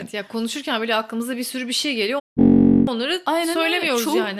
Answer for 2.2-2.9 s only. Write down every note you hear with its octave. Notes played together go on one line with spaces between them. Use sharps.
F#1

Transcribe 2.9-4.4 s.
Onları Aynen öyle. söylemiyoruz çoğu, yani.